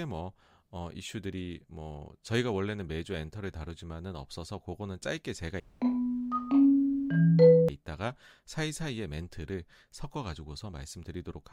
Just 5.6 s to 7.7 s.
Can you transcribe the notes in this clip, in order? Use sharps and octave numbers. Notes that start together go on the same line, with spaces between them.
B3
D#6
C#4
E3
B4